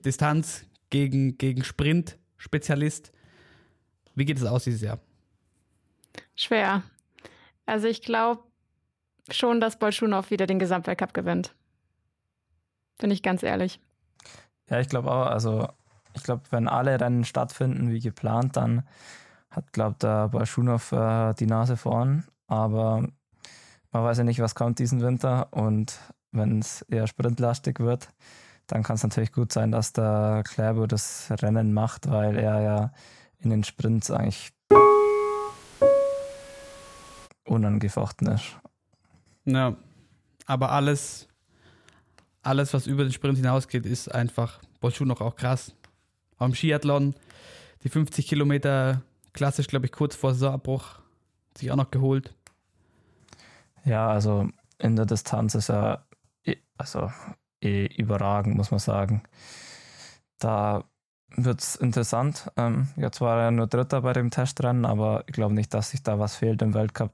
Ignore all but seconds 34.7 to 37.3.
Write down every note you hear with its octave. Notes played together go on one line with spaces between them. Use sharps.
G#4 C#6
C#5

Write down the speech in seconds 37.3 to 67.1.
unangefochten ist. Ja, aber alles, alles, was über den Sprint hinausgeht, ist einfach Bolschunow auch krass. Am Skiathlon, die 50 Kilometer klassisch, glaube ich, kurz vor Saisonabbruch sich auch noch geholt. Ja, also in der Distanz ist er eh- also eh überragend, muss man sagen. Da wird es interessant. Ähm, jetzt war er nur Dritter bei dem Testrennen, aber ich glaube nicht, dass sich da was fehlt im Weltcup.